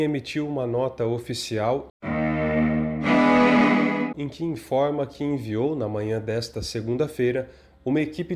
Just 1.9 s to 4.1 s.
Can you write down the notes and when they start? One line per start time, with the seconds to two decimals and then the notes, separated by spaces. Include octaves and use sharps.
2.03 D#2
3.02 E3 G#3 B3 D4 G#4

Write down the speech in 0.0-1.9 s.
emitiu uma nota oficial